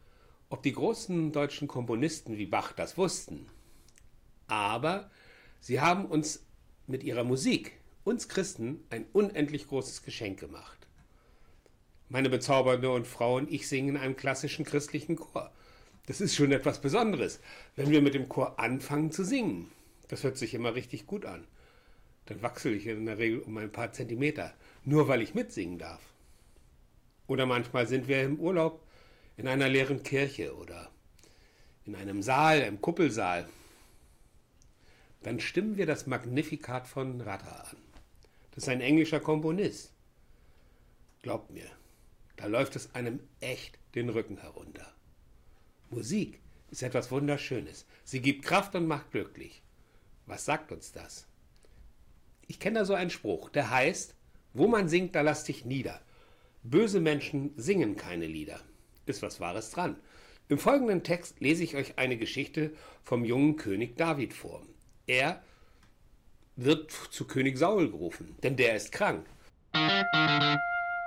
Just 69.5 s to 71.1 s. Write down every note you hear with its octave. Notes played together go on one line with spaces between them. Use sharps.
D#3 F5
G3
D#3
D3
D3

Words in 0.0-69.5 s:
ob die großen deutschen Komponisten wie Bach das wussten, aber sie haben uns mit ihrer Musik, uns Christen, ein unendlich großes Geschenk gemacht. Meine bezaubernde und Frau und ich singen in einem klassischen christlichen Chor. Das ist schon etwas Besonderes, wenn wir mit dem Chor anfangen zu singen. Das hört sich immer richtig gut an. Dann wachsel ich in der Regel um ein paar Zentimeter, nur weil ich mitsingen darf. Oder manchmal sind wir im Urlaub in einer leeren Kirche oder in einem Saal, im Kuppelsaal. Dann stimmen wir das Magnifikat von Rata an. Das ist ein englischer Komponist. Glaubt mir, da läuft es einem echt den Rücken herunter. Musik ist etwas Wunderschönes. Sie gibt Kraft und macht glücklich. Was sagt uns das? Ich kenne da so einen Spruch, der heißt, wo man singt, da lass dich nieder. Böse Menschen singen keine Lieder. Ist was Wahres dran. Im folgenden Text lese ich euch eine Geschichte vom jungen König David vor. Er wird zu König Saul gerufen, denn der ist krank.